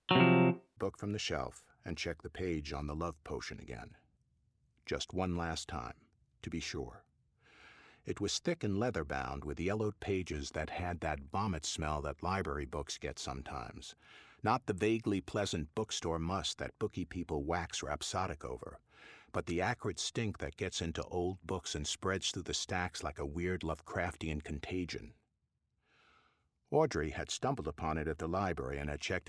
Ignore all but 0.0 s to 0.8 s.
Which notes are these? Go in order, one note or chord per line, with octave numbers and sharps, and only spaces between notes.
C3 F3 F#3